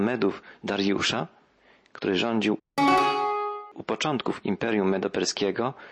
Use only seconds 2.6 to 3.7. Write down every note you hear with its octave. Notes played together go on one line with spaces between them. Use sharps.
C#4
F#4
G#4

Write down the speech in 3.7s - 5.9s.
u początków Imperium Medoperskiego,